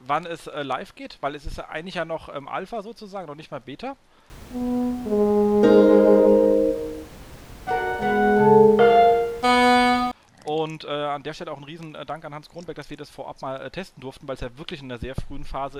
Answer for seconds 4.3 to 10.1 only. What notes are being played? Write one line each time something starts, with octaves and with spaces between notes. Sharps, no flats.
B3
G#3
D#4 A#4 C5
D4 F#4 A#4 F#5
E2 G#3 B3 F#4 F#5
C#3 A4
F#2 F3 A#4 F5
B3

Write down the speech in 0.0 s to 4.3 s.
wann es äh, live geht, weil es ist ja eigentlich ja noch ähm, Alpha sozusagen, noch nicht mal Beta.